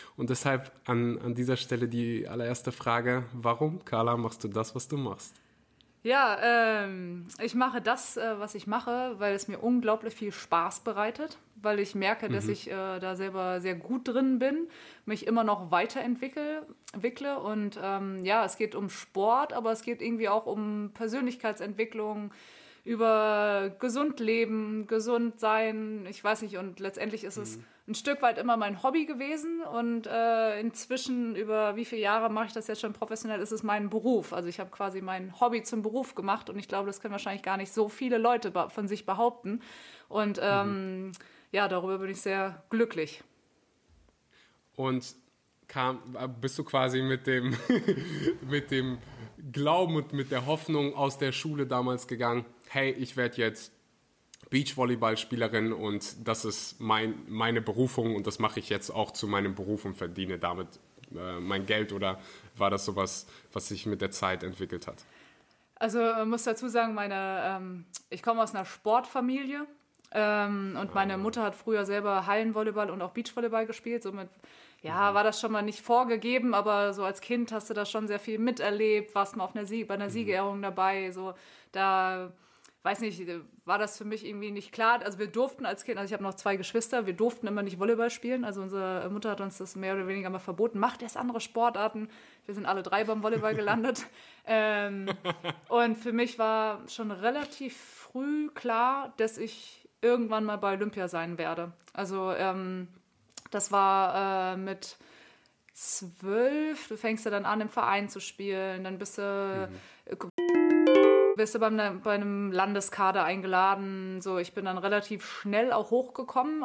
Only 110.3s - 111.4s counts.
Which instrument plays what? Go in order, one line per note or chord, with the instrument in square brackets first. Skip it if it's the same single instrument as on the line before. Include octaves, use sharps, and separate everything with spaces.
[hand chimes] F4
F4
D#4
D#4
C5
G4
A4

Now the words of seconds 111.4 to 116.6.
bist du beim, bei einem Landeskader eingeladen. So, ich bin dann relativ schnell auch hochgekommen.